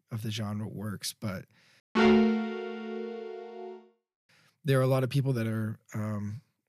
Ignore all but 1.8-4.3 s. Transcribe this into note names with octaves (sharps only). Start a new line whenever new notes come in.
A3 F#4 A#4 F5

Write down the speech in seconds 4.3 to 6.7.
there are a lot of people that are, um,